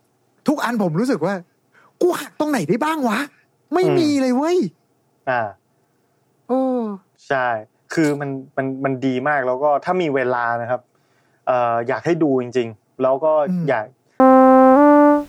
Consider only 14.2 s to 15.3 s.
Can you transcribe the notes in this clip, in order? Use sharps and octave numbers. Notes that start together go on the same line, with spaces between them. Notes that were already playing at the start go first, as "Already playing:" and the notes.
Already playing: C4
D4